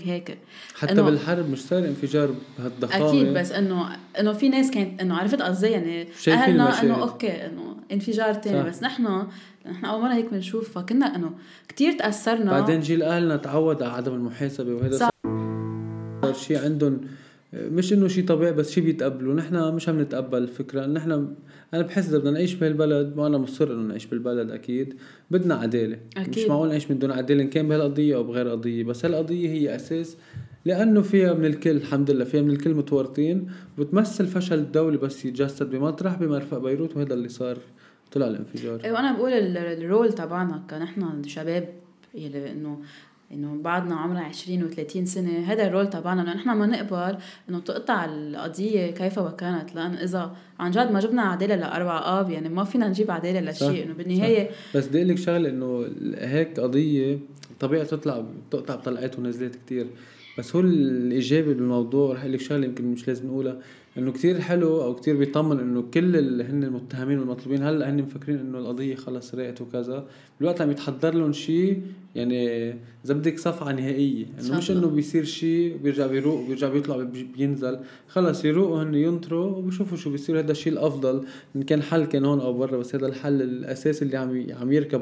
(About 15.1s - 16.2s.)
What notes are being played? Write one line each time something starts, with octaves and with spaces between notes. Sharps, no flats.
A2 E3 A3